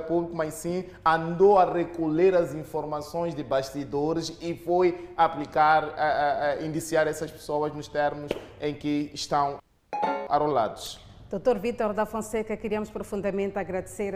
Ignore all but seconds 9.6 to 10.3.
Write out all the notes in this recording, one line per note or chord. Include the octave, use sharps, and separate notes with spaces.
G#5
G#3 C#4 F#5 A5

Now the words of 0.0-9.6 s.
Público, mas sim andou a recolher as informações de bastidores e foi aplicar, a, a, indiciar essas pessoas nos termos em que estão